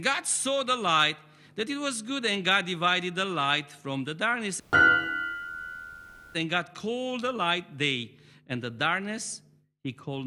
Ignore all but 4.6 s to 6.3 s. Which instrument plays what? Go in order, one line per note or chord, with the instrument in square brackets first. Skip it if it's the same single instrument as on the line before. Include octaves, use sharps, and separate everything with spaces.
[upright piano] F6 F#6 B6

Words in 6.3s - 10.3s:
And God called the light day. And the darkness he called